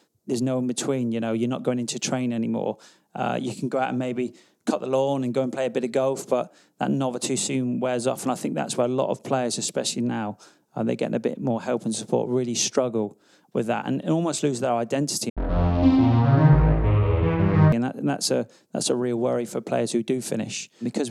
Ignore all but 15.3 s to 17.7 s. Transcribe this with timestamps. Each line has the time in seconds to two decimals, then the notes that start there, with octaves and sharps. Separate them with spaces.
15.37 F1
15.49 F2
15.83 C4
15.98 A#2
16.24 C#3
16.37 D#3
16.52 A1
16.84 G#2
17.02 E2
17.22 E3
17.39 G2
17.54 D#3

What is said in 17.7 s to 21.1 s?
And, that, and, that's a that's a real worry for players who do finish because